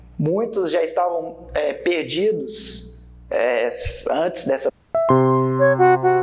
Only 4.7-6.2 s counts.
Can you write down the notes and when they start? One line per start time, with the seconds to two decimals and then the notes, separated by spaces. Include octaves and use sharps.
4.95 E5
5.09 C3 C6
5.59 C#5
5.78 F#4
6.03 F#4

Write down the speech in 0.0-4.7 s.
Muitos já estavam é, perdidos é, antes dessa